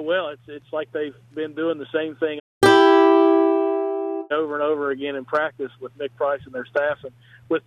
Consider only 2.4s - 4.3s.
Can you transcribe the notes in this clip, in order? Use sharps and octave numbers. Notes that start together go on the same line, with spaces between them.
E4 G4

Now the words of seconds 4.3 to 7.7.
over and over again in practice with Mick Price and their staff. And with